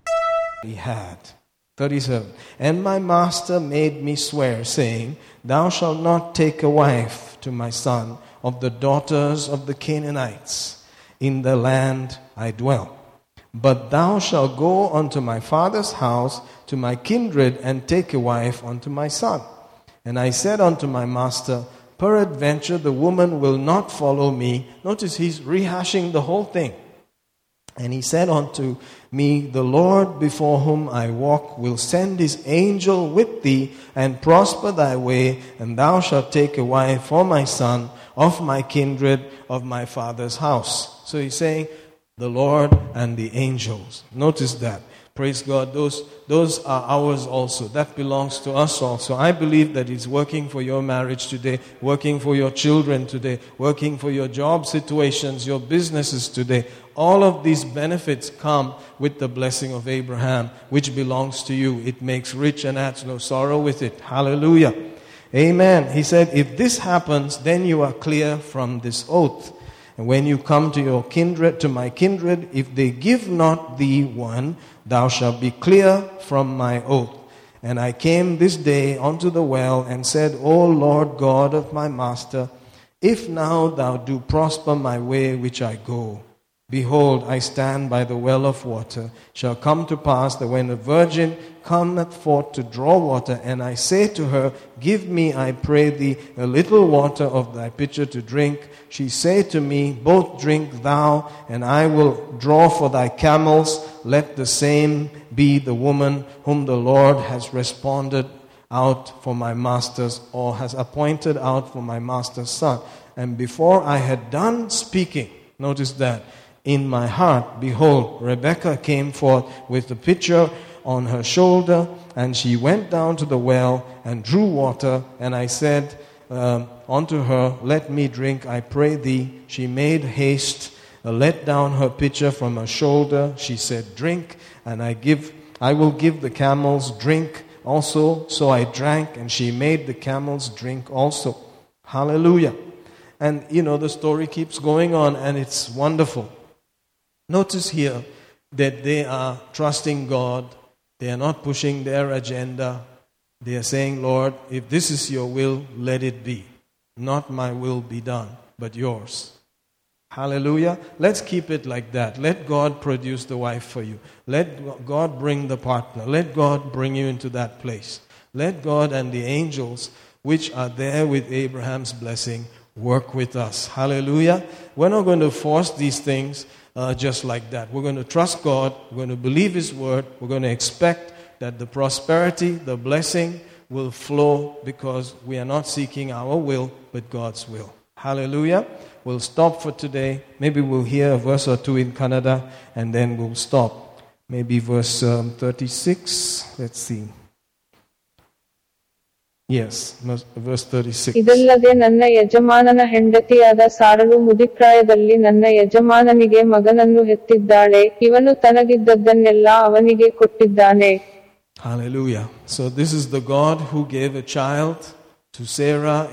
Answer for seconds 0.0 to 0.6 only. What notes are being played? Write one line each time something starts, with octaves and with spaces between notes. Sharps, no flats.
E5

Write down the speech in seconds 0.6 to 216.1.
he had. 37. And my master made me swear, saying, Thou shalt not take a wife to my son of the daughters of the Canaanites in the land I dwell. But thou shalt go unto my father's house to my kindred and take a wife unto my son. And I said unto my master, Peradventure the woman will not follow me. Notice he's rehashing the whole thing. And he said unto me, The Lord before whom I walk will send his angel with thee and prosper thy way, and thou shalt take a wife for my son of my kindred of my father's house. So he's saying, the Lord and the angels. Notice that. Praise God. Those, those are ours also. That belongs to us also. I believe that He's working for your marriage today, working for your children today, working for your job situations, your businesses today. All of these benefits come with the blessing of Abraham, which belongs to you. It makes rich and adds no sorrow with it. Hallelujah. Amen. He said, if this happens, then you are clear from this oath. And when you come to your kindred, to my kindred, if they give not thee one, thou shalt be clear from my oath. And I came this day unto the well and said, O Lord God of my master, if now thou do prosper my way which I go, Behold, I stand by the well of water. Shall come to pass that when a virgin cometh forth to draw water, and I say to her, Give me, I pray thee, a little water of thy pitcher to drink, she say to me, Both drink thou, and I will draw for thy camels. Let the same be the woman whom the Lord has responded out for my master's, or has appointed out for my master's son. And before I had done speaking, notice that in my heart. Behold, Rebekah came forth with the pitcher on her shoulder, and she went down to the well and drew water. And I said um, unto her, Let me drink, I pray thee. She made haste, uh, let down her pitcher from her shoulder. She said, Drink, and I give, I will give the camels drink also. So I drank, and she made the camels drink also. Hallelujah. And you know, the story keeps going on, and it's wonderful. Notice here that they are trusting God, they are not pushing their agenda. They are saying, Lord, if this is your will, let it be. Not my will be done, but yours. Hallelujah. Let's keep it like that. Let God produce the wife for you. Let God bring the partner. Let God bring you into that place. Let God and the angels, which are there with Abraham's blessing, work with us. Hallelujah. We're not going to force these things uh, just like that. We're going to trust God. We're going to believe His word. We're going to expect that the prosperity, the blessing will flow because we are not seeking our will, but God's will. Hallelujah. We'll stop for today. Maybe we'll hear a verse or two in Kannada and then we'll stop. Maybe verse um, 36. Let's see. Yes, verse 36. ಇದಲ್ಲದೆ ನನ್ನ ಯಜಮಾನನ ಹೆಂಡತಿಯಾದ ಸಾರಳು ಮುದಿಪ್ರಾಯದಲ್ಲಿ ನನ್ನ ಯಜಮಾನನಿಗೆ ಮಗನನ್ನು ಹೆತ್ತಿದ್ದಾಳೆ ಇವನು ತನಗಿದ್ದದ್ದನ್ನೆಲ್ಲ ಅವನಿಗೆ ಕೊಟ್ಟಿದ್ದಾನೆ Hallelujah. So this is the God who gave a child to Sarah